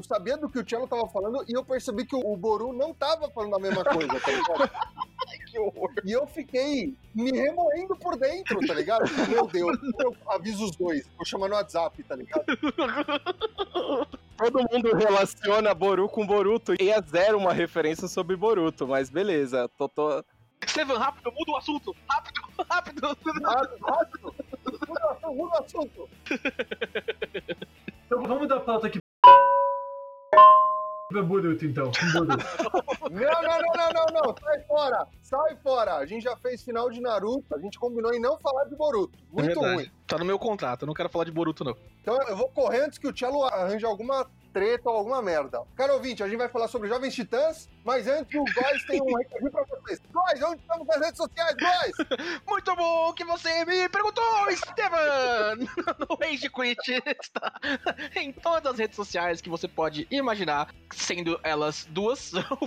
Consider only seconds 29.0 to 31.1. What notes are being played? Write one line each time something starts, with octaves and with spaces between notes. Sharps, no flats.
C#5 B5
D#5 C6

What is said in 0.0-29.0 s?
sabia do que o Cello tava falando e eu percebi que o Boru não tava falando a mesma coisa, tá ligado? que horror. E eu fiquei me remoendo por dentro, tá ligado? Meu Deus, eu aviso os dois. Vou chamar no WhatsApp, tá ligado? Todo mundo relaciona Boru com Boruto e é zero uma referência sobre Boruto, mas beleza. Tô, tô... Estevam, rápido, muda o assunto. Rápido, rápido. Rápido, rápido. Muda o assunto, muda o assunto. Então vamos dar pauta aqui